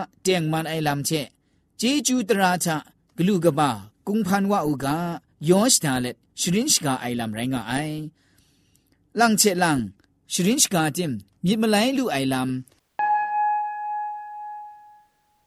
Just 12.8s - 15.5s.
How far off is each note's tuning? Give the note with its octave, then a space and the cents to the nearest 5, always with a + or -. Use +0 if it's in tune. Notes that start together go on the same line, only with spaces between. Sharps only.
G#5 +15